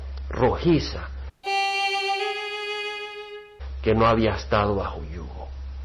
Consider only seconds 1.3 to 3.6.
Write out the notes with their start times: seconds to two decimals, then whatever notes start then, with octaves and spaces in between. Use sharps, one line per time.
1.45 G4
2.20 G#4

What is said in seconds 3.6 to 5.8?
que no había estado bajo yugo.